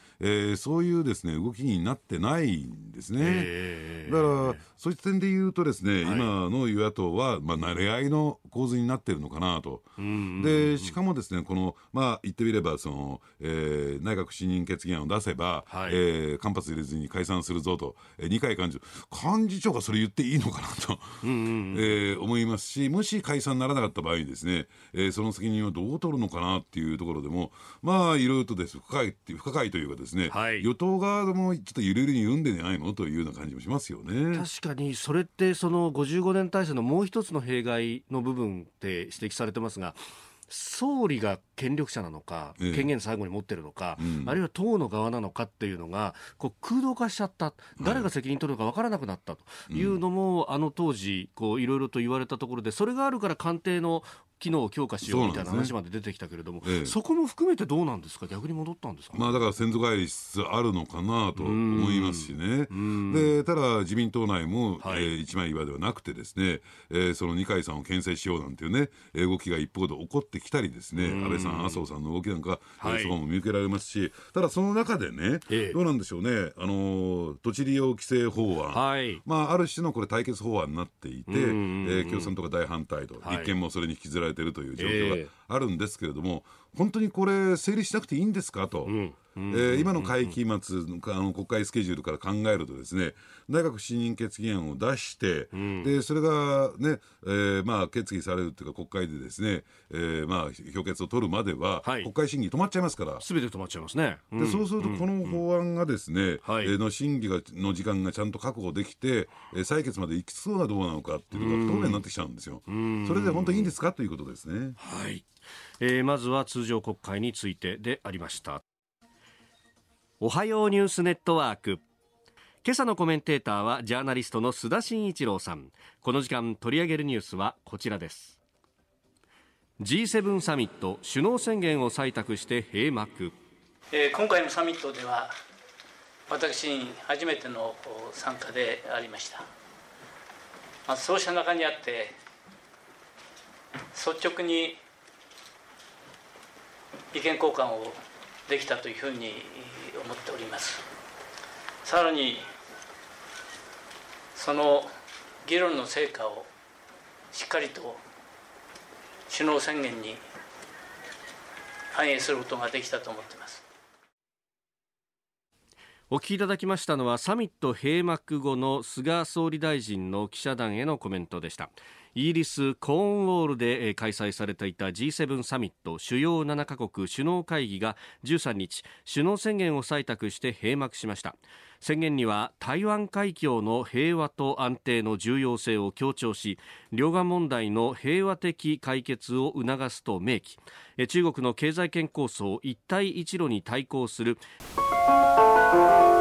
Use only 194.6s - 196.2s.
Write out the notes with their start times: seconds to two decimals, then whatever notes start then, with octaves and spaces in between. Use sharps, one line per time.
194.78 C#5
194.92 F5
195.08 C#4
195.23 C#4
195.37 A3
195.56 B4
195.72 F3
195.88 G4
196.00 C#5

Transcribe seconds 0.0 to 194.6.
えー、そういうですね、動きになってないんですね。えー、だから、そういった点で言うとですね、はい、今の与野党は、まあ、慣れ合いの構図になってるのかなと。で、しかもですね、この、まあ、言ってみれば、その、えー、内閣不信任決議案を出せば、はい、えー、間髪入れずに解散するぞと、えー、二階幹事長、幹事長がそれ言っていいのかなと、うんうん、えー、思いますし、もし解散にならなかった場合にですね、えー、その責任をどう取るのかなっていうところでも、まあ、いろいろとです、深いっていう、不可解というかですね、はい、与党側もちょっとゆるゆるに読んでないのというような感じもしますよね。確かに、それってその55年体制のもう一つの弊害の部分って指摘されてますが、総理が権力者なのか、権限最後に持ってるのか、うん、あるいは党の側なのかっていうのが、こう空洞化しちゃった、誰が責任取るのか分からなくなったというのも、はい、あの当時、こういろいろと言われたところで、それがあるから官邸の機能を強化しようみたいな話まで出てきたけれども、そ、ね。ええ、そこも含めてどうなんですか、逆に戻ったんですか、ね、まあ、だから先祖返りしつつあるのかなと思いますしね、でただ、自民党内も、はい、えー、一枚岩ではなくて、ですね、えー、その二階さんを牽制しようなんていうね、動きが一方で起こってきたり、ですね安倍さん、麻生さんの動きなんか、はい、そこも見受けられますし、ただその中でね、え、どうなんでしょうね、あの土地利用規制法案、はい、まあ、ある種のこれ、対決法案になっていて、えー、共産党が大反対と、立憲もそれに引きずられているという状況があるんですけれども、本当にこれ、整理しなくていいんですかと。うんえー、今の会期末あの国会スケジュールから考えるとですね内閣不信任決議案を出して、うん、でそれがね、えー、まあ決議されるというか国会でですね、えー、まあ評決を取るまでは、はい、国会審議止まっちゃいますから。すべて止まっちゃいますね、うん、でそうするとこの法案がですね、うん、えー、の審議がの時間がちゃんと確保できて、えー、採決まで行きそうなどうなのかっていうのが不透明になってきちゃうんですよ、それで本当にいいんですか？ということですね。はい。えー、まずは通常国会についてでありましたおはようニュースネットワーク。今朝のコメンテーターはジャーナリストの須田慎一郎さん。この時間取り上げるニュースはこちらです。G7 サミット首脳宣言を採択して閉幕、えー、今回のサミットでは私初めての参加でありました、まあ、そうした中にあって率直に意見交換をできたというふうに思っております。さらにその議論の成果をしっかりと首脳宣言に反映することができたと思っています。お聞きいただきましたのはサミット閉幕後の菅総理大臣の記者団へのコメントでした。イギリスコーンウォールで開催されていた G7 サミット主要7カ国首脳会議が13日首脳宣言を採択して閉幕しました。宣言には台湾海峡の平和と安定の重要性を強調し両岸問題の平和的解決を促すと明記。中国の経済圏構想一帯一路に対抗する